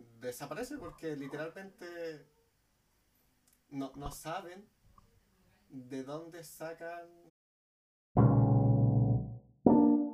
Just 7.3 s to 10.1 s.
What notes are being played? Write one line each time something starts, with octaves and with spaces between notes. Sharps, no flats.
B1 A#2 C#3 G#3
A#3 D4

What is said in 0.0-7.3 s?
desaparece porque literalmente no, no saben de dónde sacan